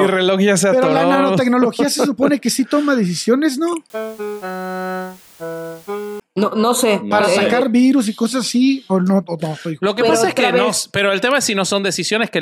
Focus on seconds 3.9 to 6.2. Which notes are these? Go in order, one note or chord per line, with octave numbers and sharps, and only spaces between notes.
A3
G#3
F#3
E3
G#3